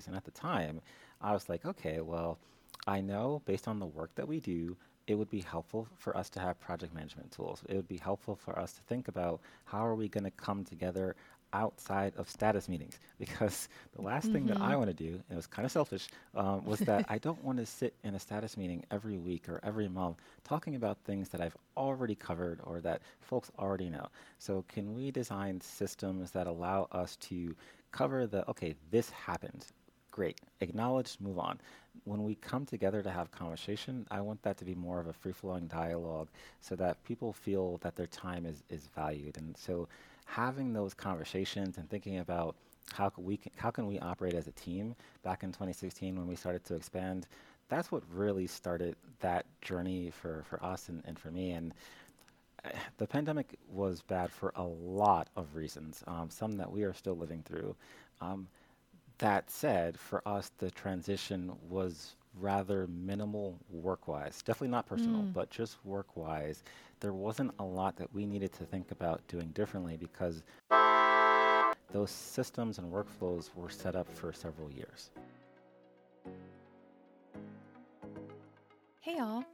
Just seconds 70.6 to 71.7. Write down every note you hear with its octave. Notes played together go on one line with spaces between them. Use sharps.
A3 E4 G4 A4 C5 E5